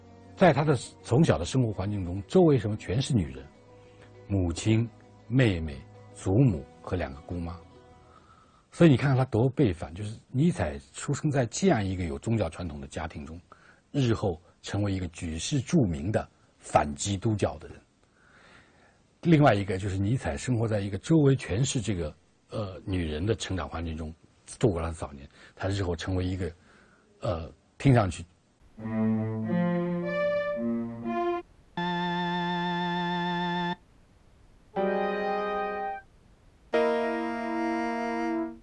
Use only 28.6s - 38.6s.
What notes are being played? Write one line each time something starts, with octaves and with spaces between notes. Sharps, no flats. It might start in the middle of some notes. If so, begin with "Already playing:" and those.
A2
F3
D5
A#2
F4
F3 A5
F#3 G3 C4 G#4 D#5 G5
A#3 E4 A#4 D#5